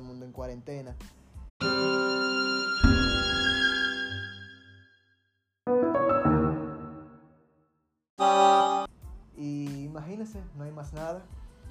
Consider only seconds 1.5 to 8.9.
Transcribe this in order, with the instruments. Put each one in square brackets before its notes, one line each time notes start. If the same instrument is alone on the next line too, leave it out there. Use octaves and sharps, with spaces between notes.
[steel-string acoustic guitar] G3 C4 [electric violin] F6
[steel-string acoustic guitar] D2 G2 [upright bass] C4 F4 [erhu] G#6
[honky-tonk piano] B3
E4
C#5
E6
D#2
[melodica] G3 C#4 G4 D#6